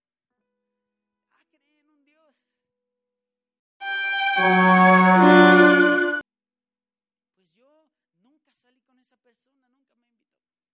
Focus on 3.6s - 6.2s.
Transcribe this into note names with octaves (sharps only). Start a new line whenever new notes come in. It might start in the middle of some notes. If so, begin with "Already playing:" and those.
G5
F#3 C#5
D4 F4 F#6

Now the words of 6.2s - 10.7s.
Pues yo nunca salí con esa persona, nunca me invitó.